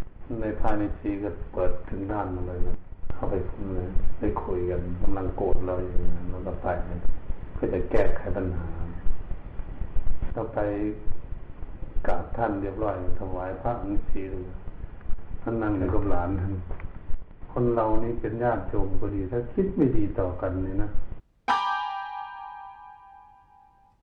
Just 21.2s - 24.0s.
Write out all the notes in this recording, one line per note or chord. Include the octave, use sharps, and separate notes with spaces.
G5 G#5 A#5 B5 D6 G6